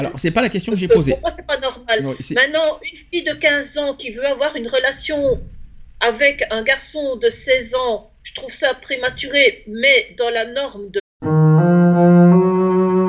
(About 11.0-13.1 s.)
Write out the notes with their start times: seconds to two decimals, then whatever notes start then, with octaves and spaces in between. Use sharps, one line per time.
11.22 D#3
11.58 F3
11.95 F3
12.31 F#3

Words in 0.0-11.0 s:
Alors, c'est pas la question que j'ai posée. Pour moi, c'est pas normal. Non, Maintenant, une fille de 15 ans qui veut avoir une relation avec un garçon de 16 ans, je trouve ça prématuré, mais dans la norme de